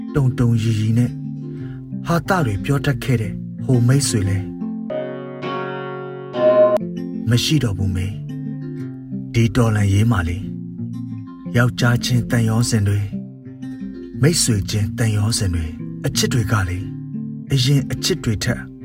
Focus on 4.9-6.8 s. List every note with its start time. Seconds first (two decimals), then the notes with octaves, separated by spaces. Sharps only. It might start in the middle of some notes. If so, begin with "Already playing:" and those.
Already playing: C#3 F#3 B3 D#4
5.42 C#3 F#3 A#3 C#4
6.33 B2 G#3 C4 F4